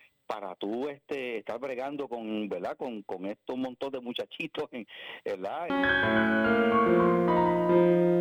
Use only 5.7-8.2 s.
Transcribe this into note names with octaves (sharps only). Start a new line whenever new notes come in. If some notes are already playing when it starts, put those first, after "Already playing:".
Already playing: F#3 C#4
G#6
G6
A2
F#6
A#3 F6
C#6
F3
C6
D#4 B5
A#5
B5
F3